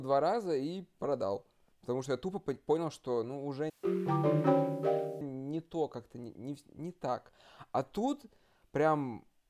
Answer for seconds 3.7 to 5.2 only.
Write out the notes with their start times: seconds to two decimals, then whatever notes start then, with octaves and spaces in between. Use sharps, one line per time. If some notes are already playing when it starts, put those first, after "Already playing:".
3.83 F#3 F4 G4
4.06 D3 E4 G5 A#5 D6
4.23 D#3 D4 D#4 F4 A4 D5
4.44 C#4 F#4 C5 C#5 G5 B5
4.83 G4 A#4 D5 D#5 F5 G5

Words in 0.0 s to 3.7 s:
два раза и продал. Потому что я тупо понял, что ну уже